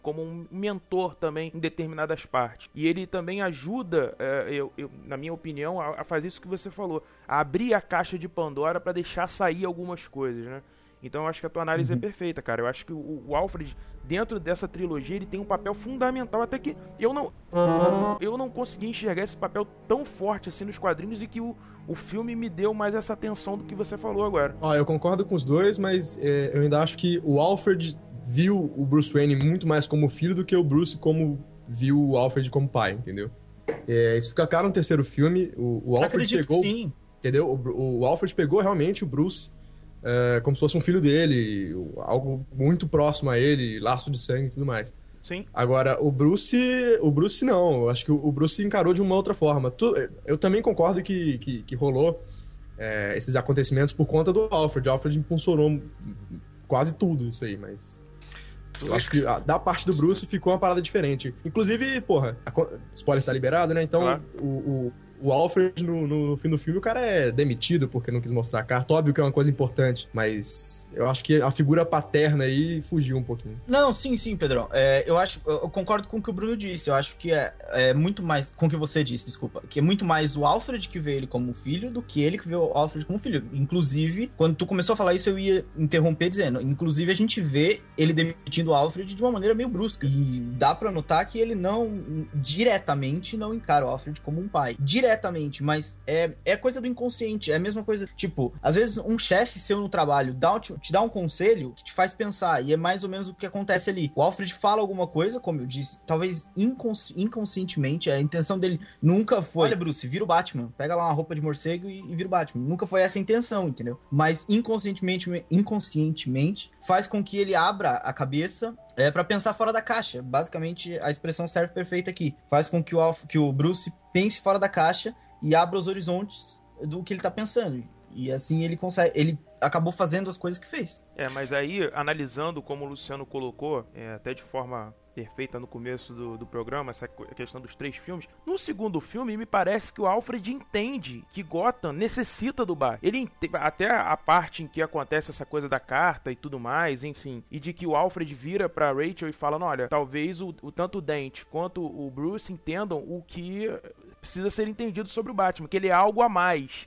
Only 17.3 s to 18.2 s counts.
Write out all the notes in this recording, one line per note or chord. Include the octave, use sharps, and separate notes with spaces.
F3
E3
F3
F#3
G3
G#3